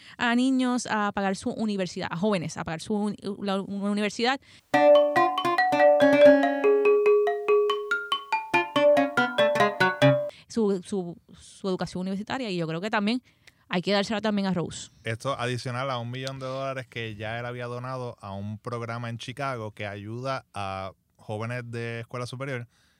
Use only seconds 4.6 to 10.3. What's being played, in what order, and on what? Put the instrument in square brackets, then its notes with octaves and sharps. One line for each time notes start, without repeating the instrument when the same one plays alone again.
[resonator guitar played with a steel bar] D4 [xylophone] F#5
[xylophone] C#6
[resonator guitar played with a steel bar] F4 [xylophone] F#5
[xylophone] C#6
[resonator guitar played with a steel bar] F4
[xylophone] F#5
[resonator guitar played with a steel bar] D4
[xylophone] F#5
[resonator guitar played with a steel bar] C#4 [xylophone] D5
[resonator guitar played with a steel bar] D4
[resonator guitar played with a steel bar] C#4 [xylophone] D5
[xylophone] F5
G#4
G#4
G#4
F5
G#4
C#6
F6
C#6
A5
[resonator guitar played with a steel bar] F4 [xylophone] A5
[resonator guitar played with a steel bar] D4 [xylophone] C#6
[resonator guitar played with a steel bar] C#4 [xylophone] F5
[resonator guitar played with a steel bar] B3 [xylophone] F6
[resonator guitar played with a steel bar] A3 [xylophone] D5
[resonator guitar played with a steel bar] A3
[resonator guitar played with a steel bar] G#3 [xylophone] F5
[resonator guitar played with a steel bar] F#3 [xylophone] F#6
[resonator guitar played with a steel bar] C#3 [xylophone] D5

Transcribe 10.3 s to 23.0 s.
su, su, su educación universitaria, y yo creo que también hay que dársela también a Rose. Esto adicional a un millón de dólares que ya él había donado a un programa en Chicago que ayuda a jóvenes de escuela superior